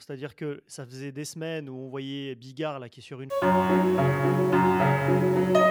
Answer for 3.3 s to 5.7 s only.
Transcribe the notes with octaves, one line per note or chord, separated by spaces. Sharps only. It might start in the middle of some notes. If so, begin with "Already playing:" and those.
Already playing: C#5
F#2
F#3
C#3
F#3
F#2
C#3
F#3
F#3
D#5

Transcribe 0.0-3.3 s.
C'est-à-dire que ça faisait des semaines où on voyait Bigard là, qui est sur une